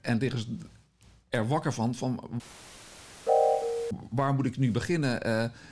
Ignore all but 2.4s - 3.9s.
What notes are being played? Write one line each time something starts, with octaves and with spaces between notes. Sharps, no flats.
A#4 C5 D5 D#5 F#5 G5
A#4